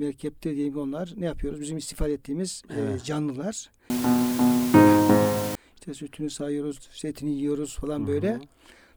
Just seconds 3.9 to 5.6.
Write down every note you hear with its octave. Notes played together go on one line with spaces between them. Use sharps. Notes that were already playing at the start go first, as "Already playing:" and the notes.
Already playing: B2
B2
B2
G#2 D#4
G#2